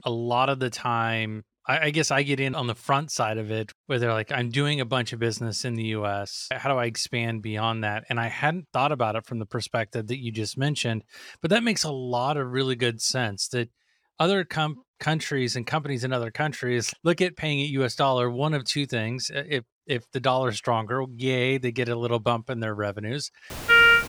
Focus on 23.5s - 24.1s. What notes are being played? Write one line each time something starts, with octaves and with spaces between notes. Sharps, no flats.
A#4